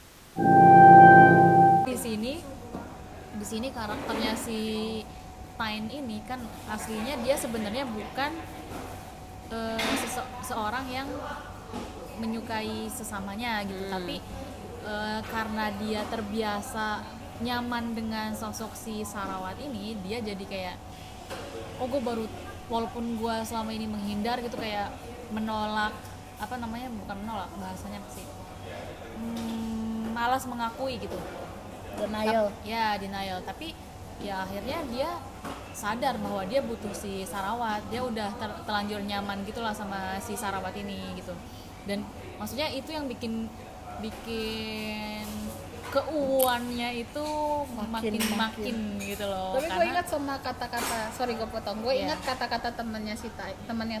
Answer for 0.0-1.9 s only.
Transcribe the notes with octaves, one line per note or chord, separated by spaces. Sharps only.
A1 C#3 F3 G#3 G5